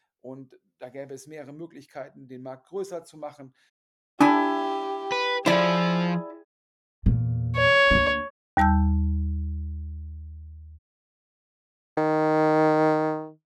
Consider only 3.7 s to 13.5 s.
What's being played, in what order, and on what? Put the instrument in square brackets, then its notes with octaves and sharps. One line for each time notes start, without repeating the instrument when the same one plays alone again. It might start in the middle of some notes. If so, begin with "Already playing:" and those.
[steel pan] D4 [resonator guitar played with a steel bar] E4 G#5 [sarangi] G4
[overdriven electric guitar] B4
[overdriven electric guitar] F3 C5 [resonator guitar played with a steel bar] E4 D5 [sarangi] G#4
[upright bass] E2 A#2
[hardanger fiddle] C#5
[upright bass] D2 A#3
[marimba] D#2 G3 A5 E6 G6
[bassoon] D#3